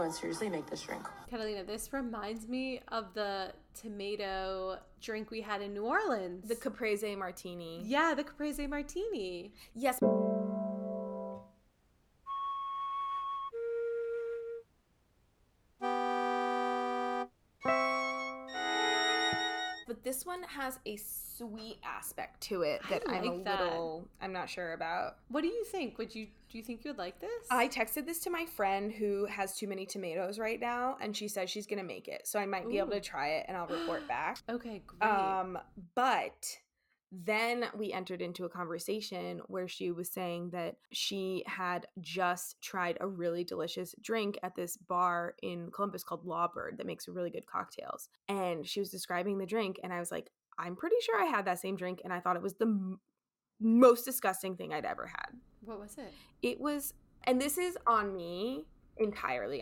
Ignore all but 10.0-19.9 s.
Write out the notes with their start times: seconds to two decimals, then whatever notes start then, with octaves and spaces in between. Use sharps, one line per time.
10.02 G3 A3 C5 E5
12.27 C#6
13.53 A#4
15.82 B3 G4 G5
17.65 C4 E5 C#6
18.54 E4 G#4 A4 F#5 A#6